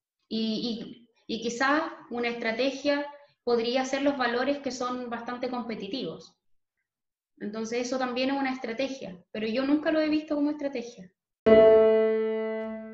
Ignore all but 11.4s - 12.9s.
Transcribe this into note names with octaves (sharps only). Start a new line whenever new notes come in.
A3